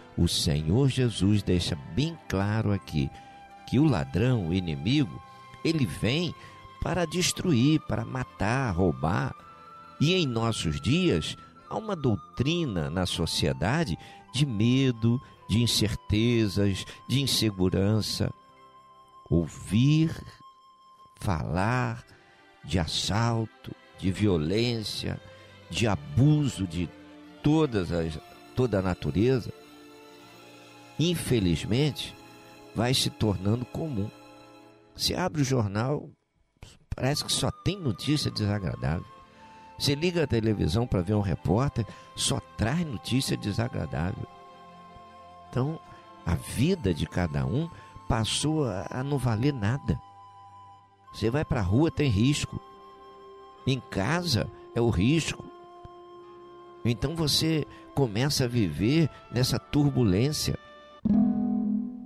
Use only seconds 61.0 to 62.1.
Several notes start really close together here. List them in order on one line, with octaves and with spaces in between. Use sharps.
A3 G#3 B3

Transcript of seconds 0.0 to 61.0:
O Senhor Jesus deixa bem claro aqui que o ladrão, o inimigo, ele vem para destruir, para matar, roubar. E em nossos dias há uma doutrina na sociedade de medo, de incertezas, de insegurança. Ouvir falar de assalto, de violência, de abuso de todas as, toda a natureza, infelizmente, vai se tornando comum. Se abre o jornal, parece que só tem notícia desagradável. Você liga a televisão para ver um repórter, só traz notícia desagradável. Então, a vida de cada um passou a não valer nada. Você vai para a rua, tem risco. Em casa é o risco. Então você começa a viver nessa turbulência.